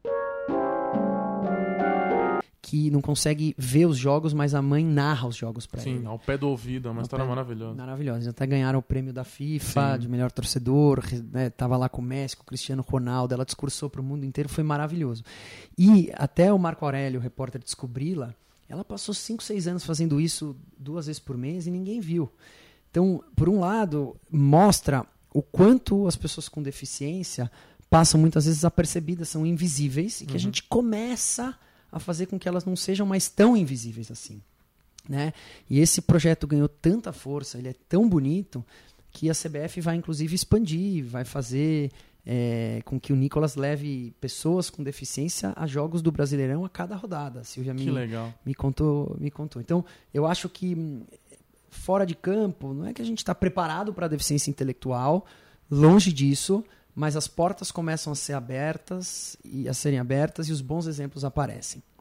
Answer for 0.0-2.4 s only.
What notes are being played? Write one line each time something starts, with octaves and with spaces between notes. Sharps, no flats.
A#4 C#5
C#4 E4 G4 C5
G3 A3 C#4
F#3 D5 F5
C#4 D#4 F#4 G4 F5 F#5
C4 F4 G#4 A#4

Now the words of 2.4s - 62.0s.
que não consegue ver os jogos, mas a mãe narra os jogos para ele. Sim, ao pé do ouvido, é uma ao história maravilhosa. Maravilhosa. Eles até ganharam o prêmio da FIFA Sim. de melhor torcedor, né, tava lá com o Messi, com o Cristiano Ronaldo, ela discursou para o mundo inteiro, foi maravilhoso. E até o Marco Aurélio, o repórter, descobri-la, ela passou 5, 6 anos fazendo isso duas vezes por mês e ninguém viu. Então, por um lado, mostra o quanto as pessoas com deficiência passam muitas vezes apercebidas, são invisíveis, e que uhum. a gente começa a fazer com que elas não sejam mais tão invisíveis assim. Né? E esse projeto ganhou tanta força, ele é tão bonito, que a CBF vai inclusive expandir, vai fazer é, com que o Nicolas leve pessoas com deficiência a jogos do Brasileirão a cada rodada. A Silvia me, me contou, me contou. Então, eu acho que hum, fora de campo, não é que a gente está preparado para a deficiência intelectual, longe disso, mas as portas começam a ser abertas e a serem abertas e os bons exemplos aparecem.